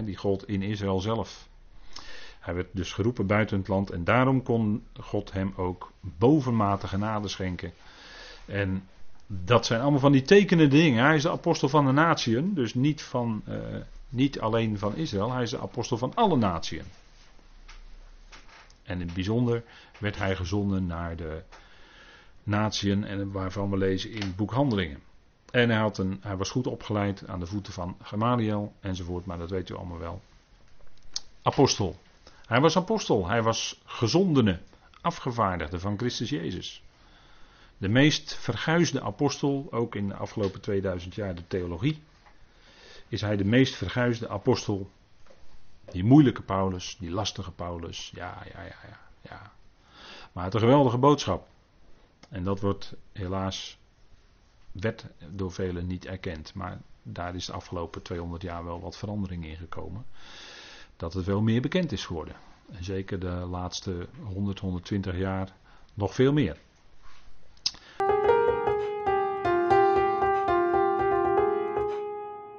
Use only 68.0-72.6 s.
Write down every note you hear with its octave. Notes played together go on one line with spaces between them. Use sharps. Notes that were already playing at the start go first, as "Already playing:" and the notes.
Already playing: G4
G#4
G#4
A#4
A#4
G#4
G4
F4
G4
G4
G4
F4
G4
G4
F4
G4
G#4
G#4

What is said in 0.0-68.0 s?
Die gold in Israël zelf. Hij werd dus geroepen buiten het land en daarom kon God hem ook bovenmatige genade schenken. En dat zijn allemaal van die tekenende dingen. Hij is de apostel van de natieën, dus niet, van, uh, niet alleen van Israël, hij is de apostel van alle natieën. En in het bijzonder werd hij gezonden naar de natieën en waarvan we lezen in boekhandelingen. En hij, had een, hij was goed opgeleid aan de voeten van Gamaliel enzovoort, maar dat weet u allemaal wel. Apostel. Hij was apostel, hij was gezondene, afgevaardigde van Christus Jezus. De meest verguisde apostel, ook in de afgelopen 2000 jaar de theologie, is hij de meest verguisde apostel. Die moeilijke Paulus, die lastige Paulus, ja, ja, ja, ja. ja. Maar had een geweldige boodschap. En dat wordt helaas, werd door velen niet erkend. Maar daar is de afgelopen 200 jaar wel wat verandering in gekomen. Dat het wel meer bekend is geworden. En zeker de laatste 100, 120 jaar nog veel meer.